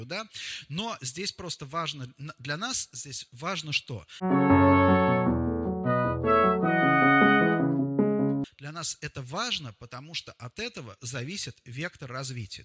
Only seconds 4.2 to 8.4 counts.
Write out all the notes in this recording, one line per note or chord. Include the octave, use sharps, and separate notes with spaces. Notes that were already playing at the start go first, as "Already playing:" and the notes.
Already playing: F#3
C#3 A4 C#5
F#2
C#4
F#3
B2
E2
A3
F#3
B2 B4 D#5
E2
A3 C#5 E5
F#3
E3 D#5 F#5
C#3
C#3
G#3
E3
C#3
C#3
G#3
C#3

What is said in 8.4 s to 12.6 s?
Для нас это важно, потому что от этого зависит вектор развития.